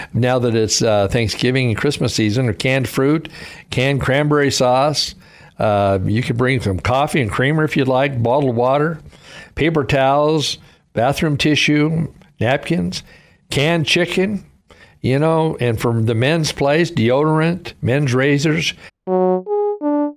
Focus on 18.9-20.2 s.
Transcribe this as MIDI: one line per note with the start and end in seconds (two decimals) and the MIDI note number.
19.07 19.36 54
19.48 19.72 68
19.82 20.05 62